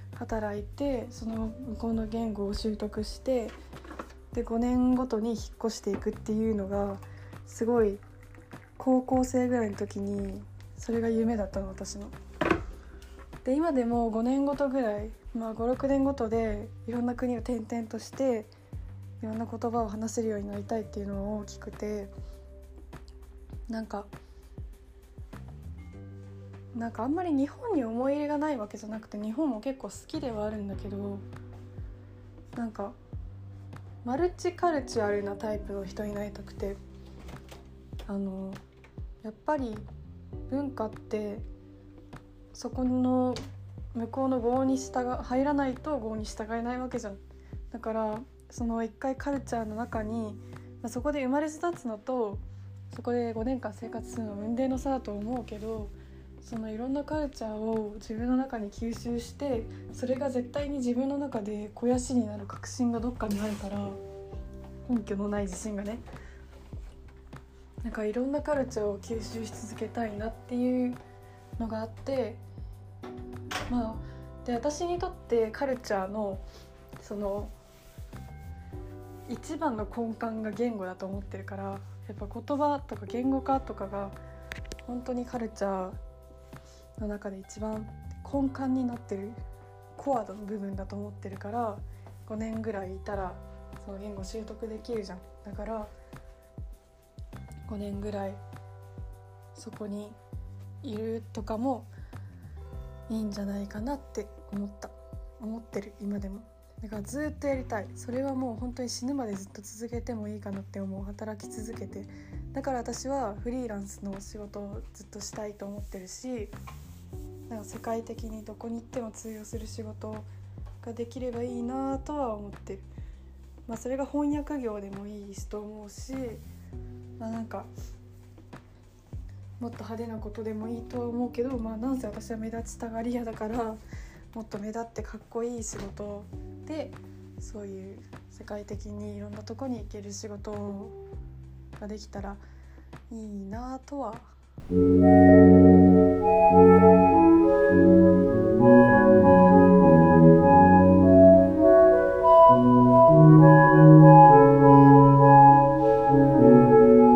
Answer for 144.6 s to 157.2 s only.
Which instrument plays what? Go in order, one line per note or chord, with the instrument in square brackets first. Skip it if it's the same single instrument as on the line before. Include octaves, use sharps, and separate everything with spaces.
[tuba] F#2 [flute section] A4
[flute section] D#5 F#5
A4
D#5 F#5
A4
E5 G#5
[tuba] F#2 [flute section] A4
[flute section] E5 G#5
E4
G#4 C#5
[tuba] F#2 [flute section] E4
[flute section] G#4 C#5
[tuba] A2 [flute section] F#4
[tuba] B2 [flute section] C#5 G#5 B5
[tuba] G#2 [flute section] F#4
[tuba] F#2 [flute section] C#5 G#5 B5
[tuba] F#2 [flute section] G#4
[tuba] E2 [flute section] C#5 G#5 B5
[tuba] E2 [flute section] G#4
[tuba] F#2 [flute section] C#5 G#5 B5
[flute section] D#4
F#4 C#5 E5
D#4
F#4 C#5 E5
B4
E5 B5
[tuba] B2 [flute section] B4
[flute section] E5 B5
[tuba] D#3 [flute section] F#4
[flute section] C#5 G#5 B5
[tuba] D#3 [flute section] F#4
[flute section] C#5 G#5 B5
[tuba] C#3 [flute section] A4
[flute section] C#5 G#5 B5
A4
C#5 G#5 B5
D#4
A4 C#5 G#5
[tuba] C#3 [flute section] D#4
[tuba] B2 [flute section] A4 C#5 G#5
[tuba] B2 [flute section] A4
[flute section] G#5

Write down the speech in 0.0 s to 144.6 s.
働いてその向こうの言語を習得して で5年ごとに引っ越していくっていうのが すごい高校生ぐらいの時にそれが夢だったの私の。で今でも5年ごとぐらい、まあ、56年ごとでいろんな国を転々として いろんな言葉を話せるようになりたいっていうのは大きくてなんかなんかあんまり日本に思い入れがないわけじゃなくて日本も結構好きではあるんだけどなんかマルチカルチュアルなタイプの人になりたくてあのやっぱり文化ってそこの向こうの合に従入らないと合に従えないわけじゃん。だからその一回カルチャーの中に、まあ、そこで生まれ育つのと そこで5年間生活するのは運命の差だと思うけど そのいろんなカルチャーを自分の中に吸収してそれが絶対に自分の中で肥やしになる確信がどっかにあるから根拠のない自信がね。なんかいろんなカルチャーを吸収し続けたいなっていうのがあってまあで私にとってカルチャーのその一番の根幹が言語だと思ってるからやっぱ言葉とか言語化とかが本当にカルチャーの中で一番根幹になってるコアの部分だと思ってるから 5年ぐらいいたら その言語習得できるじゃん。だから 5年ぐらい そこにいるとかもいいんじゃないかなって思った。思ってる今でも。だからずっとやりたい。それはもう本当に死ぬまでずっと続けてもいいかなって思う。働き続けて。だから私はフリーランスの仕事をずっとしたいと思ってるしなんか世界的にどこに行っても通用する仕事ができればいいなとは思ってる、まあ、それが翻訳業でもいいしと思うし、まあ、なんかもっと派手なことでもいいとは思うけど、まあ、なんせ私は目立ちたがり屋だからもっと目立ってかっこいい仕事でそういう世界的にいろんなとこに行ける仕事ができたらいいなとは